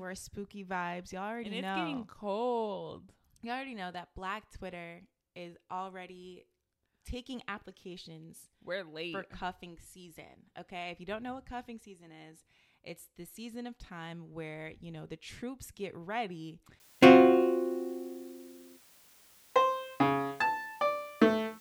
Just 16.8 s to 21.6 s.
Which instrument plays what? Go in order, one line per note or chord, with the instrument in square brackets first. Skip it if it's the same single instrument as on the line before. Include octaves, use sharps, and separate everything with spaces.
[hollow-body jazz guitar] C4 F4 F#4
[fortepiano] C5
C#3
A5
D5
A3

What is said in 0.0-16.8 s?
our spooky vibes, y'all already know. and it's know. getting cold. Y'all already know that Black Twitter is already taking applications We're late. for cuffing season. Okay. If you don't know what cuffing season is, it's the season of time where, you know, the troops get ready